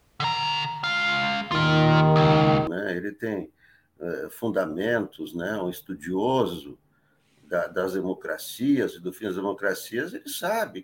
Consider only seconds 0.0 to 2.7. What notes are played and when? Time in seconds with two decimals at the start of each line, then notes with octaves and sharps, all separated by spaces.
0.20 D3 A#5
0.84 G#3 F5
1.52 D#2 D#3 F4 A#4
2.16 C#2